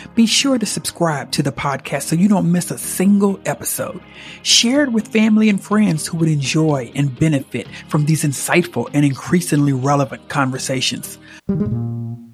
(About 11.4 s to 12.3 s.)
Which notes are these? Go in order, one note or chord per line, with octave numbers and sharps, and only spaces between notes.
G3
D#3
G#3
A2
A#2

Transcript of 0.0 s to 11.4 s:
Be sure to subscribe to the podcast so you don't miss a single episode. Share it with family and friends who would enjoy and benefit from these insightful and increasingly relevant conversations.